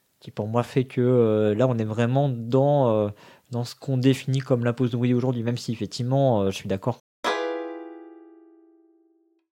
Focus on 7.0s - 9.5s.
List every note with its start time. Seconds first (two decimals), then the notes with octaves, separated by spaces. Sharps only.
7.24 E4 F4 G4 G#4 B4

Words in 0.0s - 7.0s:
qui pour moi fait que là on est vraiment dans dans ce qu'on définit comme la pose d'ouvrier aujourd'hui même si effectivement je suis d'accord